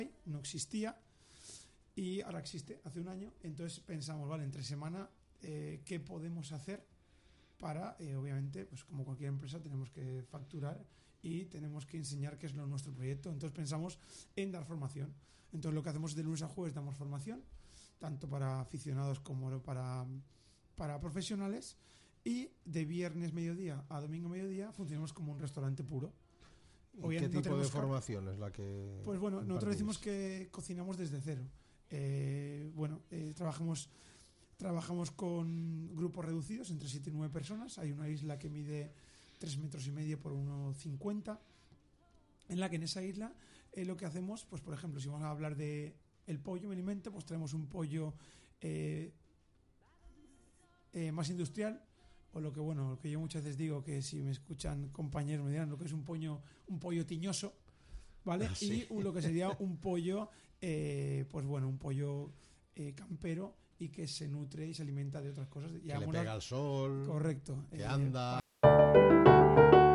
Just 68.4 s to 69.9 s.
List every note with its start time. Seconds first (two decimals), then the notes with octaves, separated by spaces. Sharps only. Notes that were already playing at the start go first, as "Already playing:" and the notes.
68.63 D2 D5
68.79 D5
68.95 G3 B4
69.10 E4
69.26 D2 F#4
69.41 G4
69.56 D2 A#4
69.72 F#4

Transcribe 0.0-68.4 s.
hay, no existía. Y ahora existe, hace un año. Entonces pensamos, vale, entre semana, eh, ¿qué podemos hacer para, eh, obviamente, pues como cualquier empresa, tenemos que facturar y tenemos que enseñar qué es lo nuestro proyecto. Entonces pensamos en dar formación. Entonces lo que hacemos de lunes a jueves damos formación, tanto para aficionados como para, para profesionales. Y de viernes mediodía a domingo mediodía funcionamos como un restaurante puro. ¿Y qué Obviamente no tipo de formación es la que.? pues bueno, nosotros decimos que cocinamos desde cero. Eh, bueno, eh, trabajamos, trabajamos con grupos reducidos, entre 7 y 9 personas. Hay una isla que mide 3 metros y medio por 1,50. En la que en esa isla eh, lo que hacemos, pues por ejemplo, si vamos a hablar de el pollo, me alimento, pues traemos un pollo eh, eh, más industrial, o lo que bueno, lo que yo muchas veces digo que si me escuchan compañeros me dirán lo que es un pollo, un pollo tiñoso, ¿vale? Ah, sí. Y lo que sería un pollo, eh, pues bueno, un pollo eh, campero y que se nutre y se alimenta de otras cosas. Que le pega al sol. Correcto. Que Eh, anda.